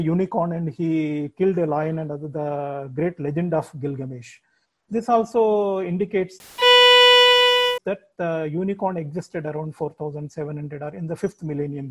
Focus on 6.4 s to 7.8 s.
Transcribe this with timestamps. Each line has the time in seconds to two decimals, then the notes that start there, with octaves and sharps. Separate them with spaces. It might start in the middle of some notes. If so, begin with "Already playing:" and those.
6.60 B4